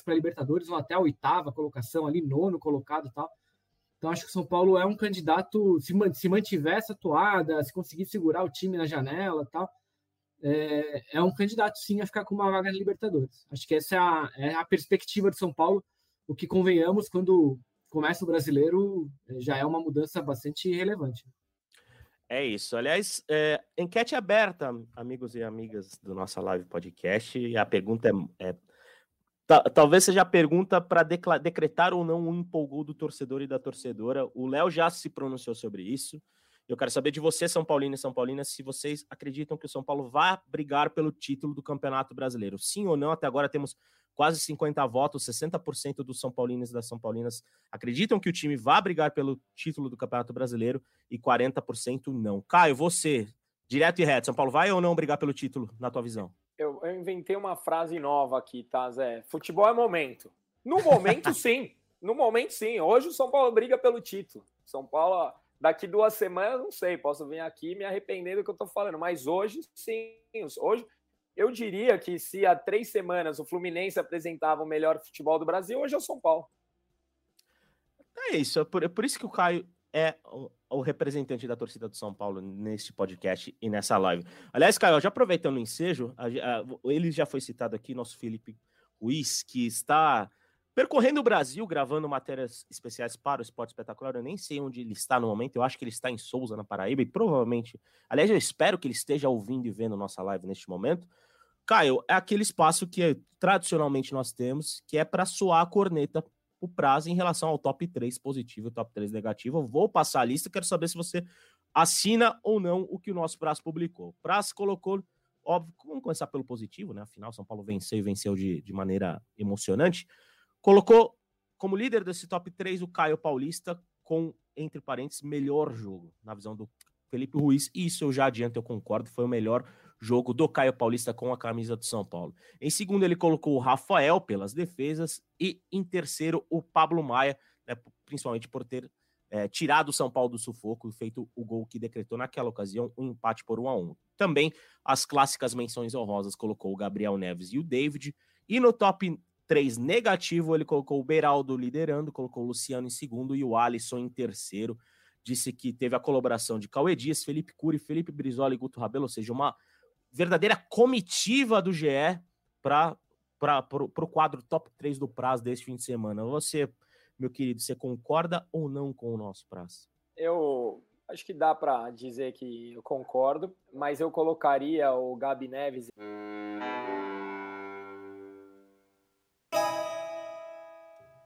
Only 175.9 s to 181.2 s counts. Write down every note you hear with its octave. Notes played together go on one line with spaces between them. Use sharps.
G#2
B2
G2
E4 D#5 G#5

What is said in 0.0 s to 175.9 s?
para Libertadores vão até a oitava colocação, ali nono colocado, tal. Então acho que o São Paulo é um candidato, se, se mantiver essa toada, se conseguir segurar o time na janela, tal, é, é, um candidato sim a ficar com uma vaga na Libertadores. Acho que essa é a, é a perspectiva de São Paulo. O que convenhamos quando começa o brasileiro é, já é uma mudança bastante relevante. É isso. Aliás, é, enquete aberta, amigos e amigas do nossa live podcast. A pergunta é, é talvez seja a pergunta para decretar ou não um empolgou do torcedor e da torcedora. O Léo já se pronunciou sobre isso. Eu quero saber de você, São Paulino e São Paulina, se vocês acreditam que o São Paulo vai brigar pelo título do Campeonato Brasileiro. Sim ou não? Até agora temos quase 50 votos, 60% dos São Paulinos e das São Paulinas acreditam que o time vai brigar pelo título do Campeonato Brasileiro e 40% não. Caio, você, direto e reto, São Paulo vai ou não brigar pelo título, na tua visão? Eu, eu inventei uma frase nova aqui, tá, Zé? Futebol é momento. No momento, sim. No momento, sim. Hoje o São Paulo briga pelo título. São Paulo Daqui duas semanas, não sei, posso vir aqui me arrepender do que eu estou falando, mas hoje, sim, hoje, eu diria que se há três semanas o Fluminense apresentava o melhor futebol do Brasil, hoje é o São Paulo. É isso, é por, é por isso que o Caio é o, o, representante da torcida do São Paulo neste podcast e nessa live. Aliás, Caio, já aproveitando o ensejo, a, a, ele já foi citado aqui, nosso Felipe Ruiz, que está Percorrendo o Brasil, gravando matérias especiais para o Esporte Espetacular, eu nem sei onde ele está no momento, eu acho que ele está em Souza, na Paraíba, e provavelmente, aliás, eu espero que ele esteja ouvindo e vendo nossa live neste momento. Caio, é aquele espaço que tradicionalmente nós temos, que é para soar a corneta o prazo em relação ao top 3 positivo e top 3 negativo. Eu vou passar a lista, quero saber se você assina ou não o que o nosso prazo publicou. Prazo colocou, óbvio, vamos começar pelo positivo, né? Afinal, São Paulo venceu e venceu de, de maneira emocionante. Colocou como líder desse top 3 o Caio Paulista, com, entre parênteses, melhor jogo, na visão do Felipe Ruiz. E isso eu já adianto, eu concordo, foi o melhor jogo do Caio Paulista com a camisa do São Paulo. Em segundo, ele colocou o Rafael pelas defesas. E em terceiro, o Pablo Maia, né, principalmente por ter é, tirado o São Paulo do sufoco e feito o gol que decretou naquela ocasião um empate por 1 a 1 Também as clássicas menções honrosas colocou o Gabriel Neves e o David. E no top 3 negativo, ele colocou o Beraldo liderando, colocou o Luciano em segundo e o Alisson em terceiro. Disse que teve a colaboração de Cauê Dias, Felipe Cury, Felipe Brizola e Guto Rabelo, ou seja, uma verdadeira comitiva do GE para o quadro top 3 do prazo desse fim de semana. Você, meu querido, você concorda ou não com o nosso prazo? Eu acho que dá para dizer que eu concordo, mas eu colocaria o Gabi Neves